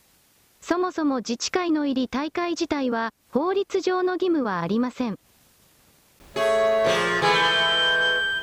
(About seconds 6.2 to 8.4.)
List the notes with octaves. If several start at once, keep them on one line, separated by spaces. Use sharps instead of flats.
A3 G#4 C#5
A#2 F3 G#4
E3 G#3 A3 G#4
G6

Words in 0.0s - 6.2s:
そもそも自治会の入り大会自体は、法律上の義務はありません。